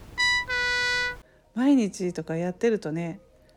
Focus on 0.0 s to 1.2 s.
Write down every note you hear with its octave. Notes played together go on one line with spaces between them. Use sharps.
B5
B4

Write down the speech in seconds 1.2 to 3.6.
毎日とかやってるとね